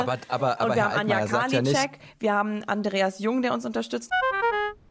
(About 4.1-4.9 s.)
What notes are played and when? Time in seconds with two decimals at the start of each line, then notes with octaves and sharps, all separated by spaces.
4.12 F#5
4.22 C5
4.32 G4
4.42 A#4
4.52 G#4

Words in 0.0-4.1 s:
Aber, aber, aber Und wir Herr haben Anja Altmaier ja Karliczek, nicht, wir haben Andreas Jung, der uns unterstützt.